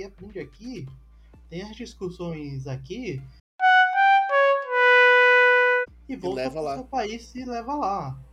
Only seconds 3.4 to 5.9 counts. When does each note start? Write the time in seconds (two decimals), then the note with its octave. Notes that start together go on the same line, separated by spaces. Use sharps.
3.61 F#5
3.95 G5
4.31 C#5
4.65 B4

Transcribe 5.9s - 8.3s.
e volta leva pro seu país e leva lá.